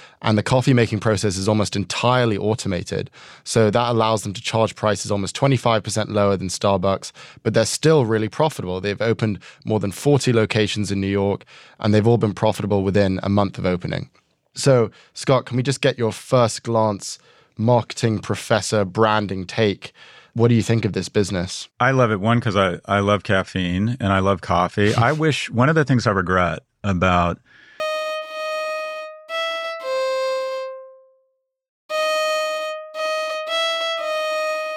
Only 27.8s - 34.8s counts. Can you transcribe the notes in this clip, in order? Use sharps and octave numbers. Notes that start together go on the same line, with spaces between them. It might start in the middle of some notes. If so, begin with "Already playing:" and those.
Already playing: D#5
D#5
E5
C5
D#5
D#5
E5
D#5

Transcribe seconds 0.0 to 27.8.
and the coffee making process is almost entirely automated. So that allows them to charge prices almost 25% lower than Starbucks, but they're still really profitable. They've opened more than 40 locations in New York, and they've all been profitable within a month of opening. So, Scott, can we just get your first glance marketing professor branding take? What do you think of this business? I love it. One, because I, I love caffeine and I love coffee. I wish one of the things I regret about